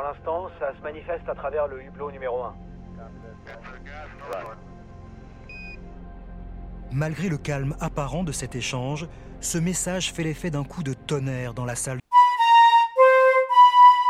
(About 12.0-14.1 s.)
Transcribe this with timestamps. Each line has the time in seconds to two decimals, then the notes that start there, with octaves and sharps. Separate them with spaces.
12.12 B5
12.37 A#5
12.96 C5
13.50 B5